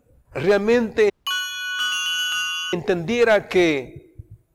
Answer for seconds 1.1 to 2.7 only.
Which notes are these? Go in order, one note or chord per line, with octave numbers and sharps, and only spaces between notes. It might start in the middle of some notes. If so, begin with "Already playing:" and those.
C#6 F#6 F#7
D#6 F#6 F#7
F7
F#7
F#7
D#6 F#6 F7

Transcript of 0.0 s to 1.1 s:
realmente